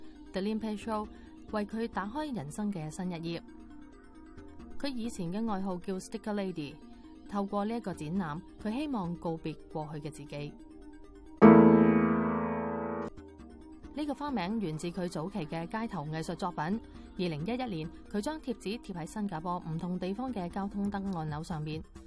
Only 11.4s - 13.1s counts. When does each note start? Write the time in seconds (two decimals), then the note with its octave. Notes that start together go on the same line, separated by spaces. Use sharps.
11.42 E2 A3 A#3 E4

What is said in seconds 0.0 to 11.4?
，Delin p e c h o 為佢打開人生嘅新一页。佢以前嘅爱好叫 Sticker Lady，透過呢一個展覽，佢希望告別過去嘅自己。